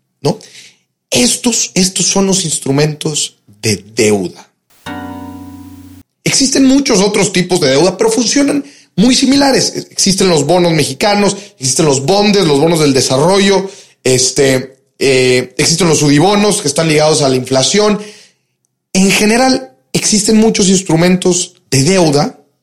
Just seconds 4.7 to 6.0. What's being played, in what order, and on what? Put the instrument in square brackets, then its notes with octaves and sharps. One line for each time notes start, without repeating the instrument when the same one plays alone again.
[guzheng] F#2 B3 D4 F#5 A#5